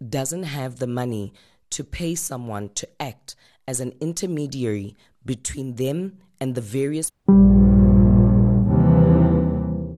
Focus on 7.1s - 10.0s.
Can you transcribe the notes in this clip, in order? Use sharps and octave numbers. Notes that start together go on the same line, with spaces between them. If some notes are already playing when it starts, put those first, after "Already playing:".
A#1 G2 G3
D#2 C3 E3